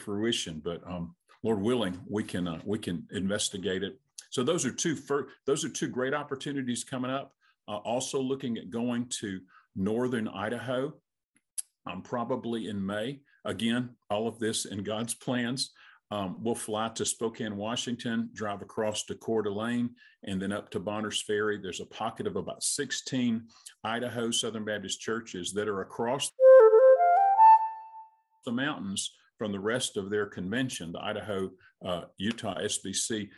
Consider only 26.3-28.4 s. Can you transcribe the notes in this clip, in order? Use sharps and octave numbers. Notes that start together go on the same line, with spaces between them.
C5
A4
A4
C5
F5
G5
A5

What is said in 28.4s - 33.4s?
the mountains from the rest of their convention, the Idaho uh, Utah SBC.